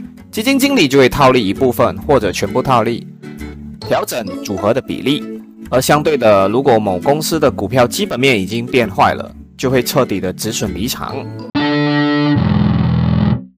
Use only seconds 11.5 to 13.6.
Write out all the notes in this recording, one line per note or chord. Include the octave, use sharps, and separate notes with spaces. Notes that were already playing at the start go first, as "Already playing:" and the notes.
D4 A4
B1 E2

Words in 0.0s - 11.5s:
基金经理就会套利一部分或者全部套利。调整组合的比例，而相对的，如果某公司的股票基本面已经变坏了，就会彻底的止损离场。